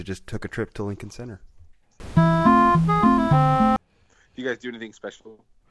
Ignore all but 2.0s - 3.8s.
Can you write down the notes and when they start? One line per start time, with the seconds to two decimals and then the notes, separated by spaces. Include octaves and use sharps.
2.17 E3 E4
2.45 A3 C4 F4
2.74 E3
2.88 G#4
3.02 A3 C4 F4
3.17 E4
3.31 D3 C4
3.60 A3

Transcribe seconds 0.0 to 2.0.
It just took a trip to Lincoln Center.